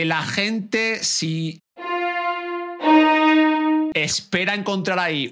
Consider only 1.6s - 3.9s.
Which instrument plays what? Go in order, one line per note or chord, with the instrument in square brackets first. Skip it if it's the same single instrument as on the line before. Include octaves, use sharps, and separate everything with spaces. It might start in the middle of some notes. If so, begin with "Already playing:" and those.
[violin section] F4
D#4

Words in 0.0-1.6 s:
la gente, si